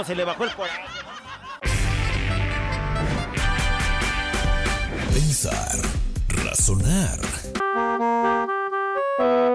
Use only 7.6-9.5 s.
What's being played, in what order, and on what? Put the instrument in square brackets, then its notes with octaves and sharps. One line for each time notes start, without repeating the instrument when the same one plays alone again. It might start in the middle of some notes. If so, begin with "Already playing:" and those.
Already playing: [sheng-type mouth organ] G4
A#3
A#3
G4
G4
G4
C#5
[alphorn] B3 [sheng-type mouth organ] E5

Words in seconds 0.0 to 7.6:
se le bajó el coraje. Pensar, razonar,